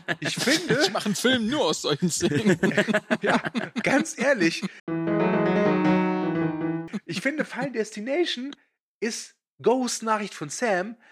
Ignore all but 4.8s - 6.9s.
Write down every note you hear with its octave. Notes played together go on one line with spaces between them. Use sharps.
E3
E3 G#3
F#3 A3
E3 G#3
F#3
G#3
D#3 F#3
D#3 F#3
E3
E3
D#3
E3